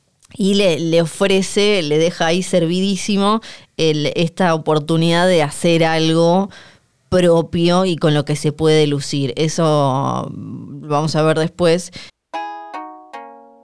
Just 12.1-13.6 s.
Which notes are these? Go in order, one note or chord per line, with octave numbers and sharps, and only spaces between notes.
E4 G#4
D#4 F#4
A#3 C#4